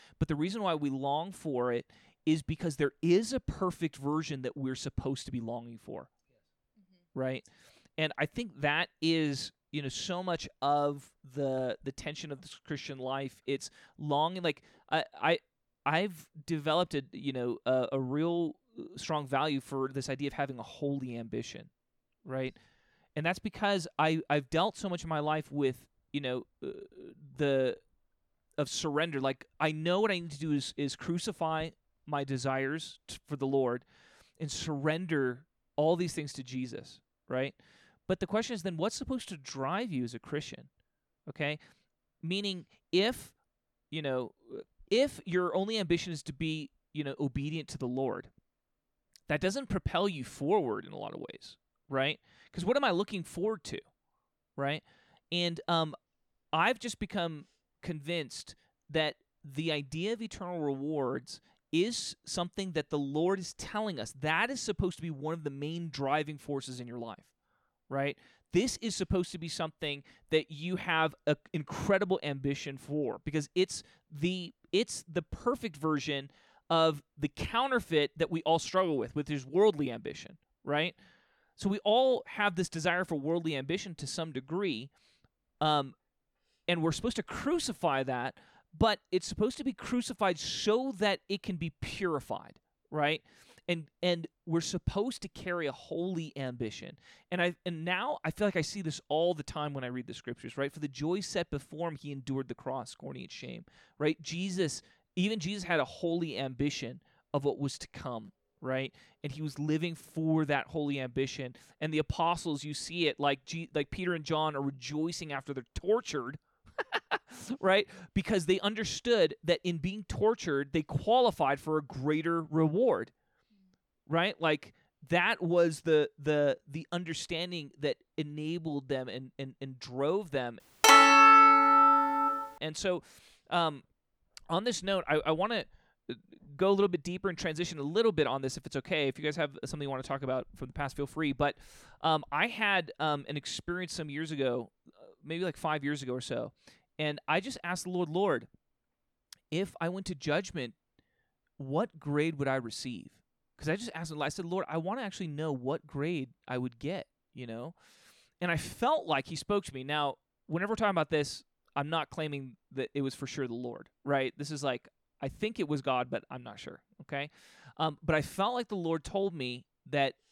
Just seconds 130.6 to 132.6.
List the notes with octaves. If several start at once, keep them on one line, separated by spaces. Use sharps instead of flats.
C#4 A4